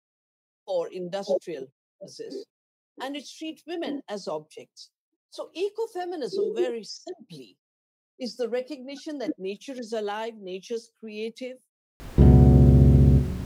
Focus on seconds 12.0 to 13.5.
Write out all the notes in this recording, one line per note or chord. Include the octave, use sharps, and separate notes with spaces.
C#2 F#2 B2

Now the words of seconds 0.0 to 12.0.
for industrial purposes, and it treats women as objects. So, ecofeminism, very simply, is the recognition that nature is alive, nature's creative,